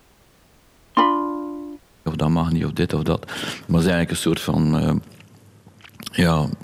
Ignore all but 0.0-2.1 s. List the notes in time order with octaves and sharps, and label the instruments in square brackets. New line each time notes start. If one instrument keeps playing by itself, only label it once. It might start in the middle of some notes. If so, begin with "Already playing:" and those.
[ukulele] D4 F4 B5 [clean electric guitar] C6